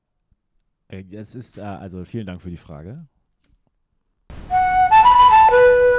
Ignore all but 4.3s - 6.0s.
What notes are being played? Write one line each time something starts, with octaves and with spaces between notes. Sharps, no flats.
F#5
A5
B5
B5
A5
B4